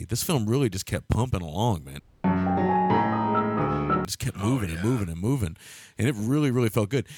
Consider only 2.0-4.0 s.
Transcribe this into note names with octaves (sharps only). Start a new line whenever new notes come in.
F#2 A5
G5
F#3
G#5
A2 A#5
D#6
G#3
E6
D2 D#6
F#3 E6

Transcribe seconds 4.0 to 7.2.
Just kept moving and yeah. moving and moving, and it really, really felt good.